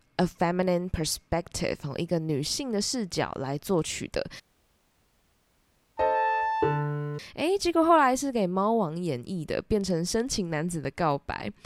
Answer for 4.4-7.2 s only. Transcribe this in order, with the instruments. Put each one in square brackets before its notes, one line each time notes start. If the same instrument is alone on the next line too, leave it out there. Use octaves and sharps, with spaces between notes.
[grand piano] A4 C5 D#5 [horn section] A5
[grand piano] D3